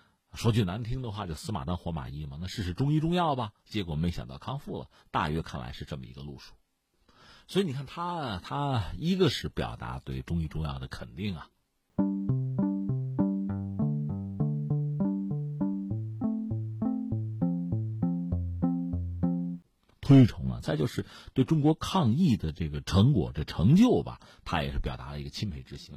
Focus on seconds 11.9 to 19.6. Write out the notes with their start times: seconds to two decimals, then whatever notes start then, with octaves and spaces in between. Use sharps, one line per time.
11.99 G3 D4
12.29 C3
12.58 G3 D4
12.89 C3
13.19 G3 D4
13.49 G2
13.79 D3 A3
14.09 G2
14.40 D3 A3
14.70 D3
15.00 G3 D4
15.31 D3
15.61 G3 D4
15.91 A2
16.21 A3 C4
16.51 A2
16.82 A3 C4
17.12 A2
17.42 F3 C4
17.72 A2
18.02 F3 C4
18.32 F2
18.62 F3 C4
18.93 F2
19.23 F3 C4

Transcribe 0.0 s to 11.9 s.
说句难听的话，就死马当活马医嘛。那试试中医中药吧，结果没想到康复了。大约看来是这么一个路数。所以你看他，他一个是表达对中医中药的肯定啊。